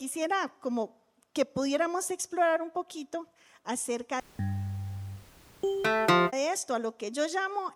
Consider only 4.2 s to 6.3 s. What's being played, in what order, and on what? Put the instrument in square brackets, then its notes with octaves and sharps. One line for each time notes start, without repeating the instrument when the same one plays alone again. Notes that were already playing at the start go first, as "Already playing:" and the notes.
[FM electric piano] G2
G4
[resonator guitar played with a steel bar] A3
F3